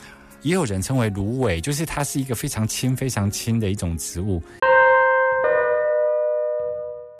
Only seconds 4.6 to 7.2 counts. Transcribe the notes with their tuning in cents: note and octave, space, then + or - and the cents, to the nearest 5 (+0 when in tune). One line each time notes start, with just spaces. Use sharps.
C5 +0 A#5 +0
B4 -15 D#5 -45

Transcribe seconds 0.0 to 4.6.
也有人称为芦苇，就是它是一个非常轻、非常轻的一种植物。